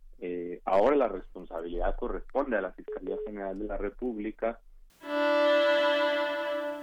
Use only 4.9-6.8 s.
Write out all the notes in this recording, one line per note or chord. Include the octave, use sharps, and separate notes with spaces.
D4 E4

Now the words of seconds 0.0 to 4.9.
Eh, ahora la responsabilidad corresponde a la Fiscalía General de la República.